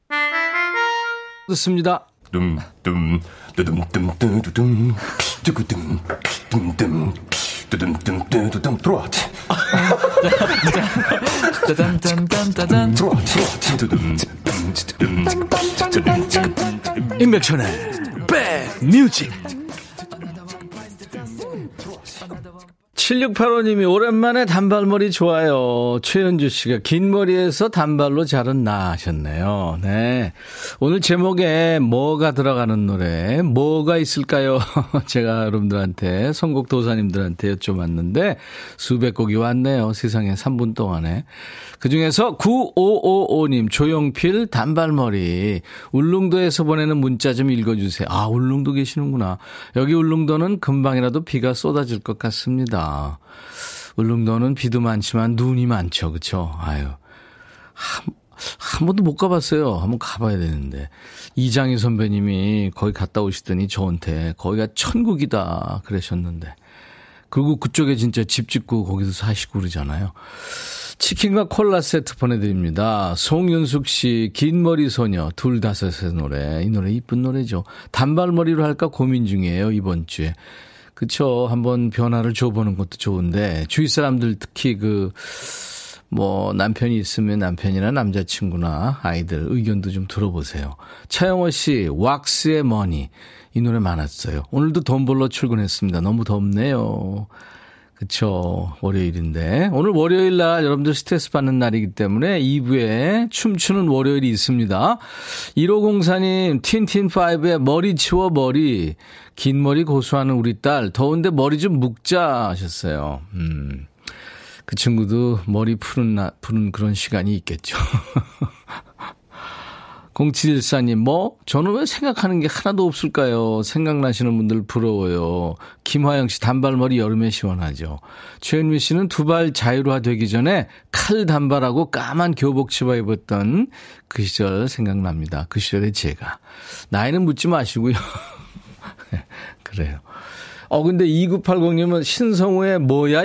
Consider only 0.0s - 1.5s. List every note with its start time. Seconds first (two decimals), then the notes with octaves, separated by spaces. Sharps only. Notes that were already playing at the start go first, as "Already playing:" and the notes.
0.12 D4
0.33 E4
0.54 F4
0.75 A#4